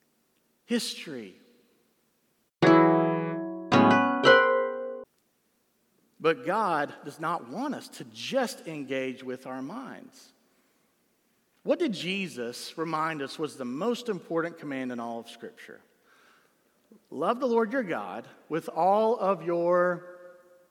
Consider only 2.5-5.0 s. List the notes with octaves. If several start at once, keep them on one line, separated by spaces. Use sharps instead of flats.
E3 F#3 E4 G#4 G#6
A2 F#3 G#3 B3 C#4
B4 F#6
G#4 A#4 C5 G5 B5 C6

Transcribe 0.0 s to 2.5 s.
history.